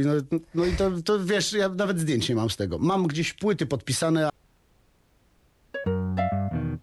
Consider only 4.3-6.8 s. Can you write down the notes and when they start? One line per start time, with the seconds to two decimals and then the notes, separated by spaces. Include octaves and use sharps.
5.74 C#5
5.86 F#2 A#4
6.17 D5 E5 F5
6.32 G2
6.51 E2 B2 D#3